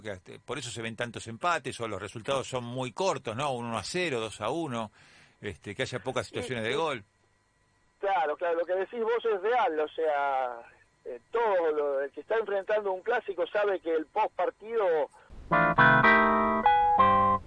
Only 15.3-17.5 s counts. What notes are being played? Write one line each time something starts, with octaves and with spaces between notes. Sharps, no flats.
E3 F3 A3 D4 F4
C3 D#3 A3 F4 B4
A3 D#4 E4 G4 A#4
B4 G#5
G2 G4 C5